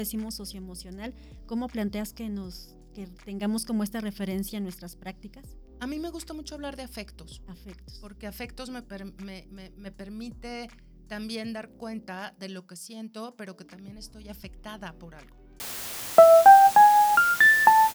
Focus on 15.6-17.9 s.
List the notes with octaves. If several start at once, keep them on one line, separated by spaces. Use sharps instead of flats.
E5
G5
G#5
F6
A6
A5